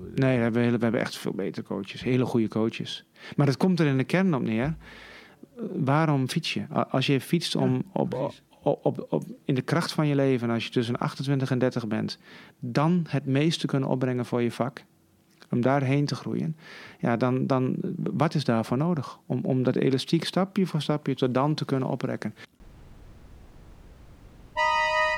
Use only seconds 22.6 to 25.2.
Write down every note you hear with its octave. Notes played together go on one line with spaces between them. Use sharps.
D#5 A#5 B5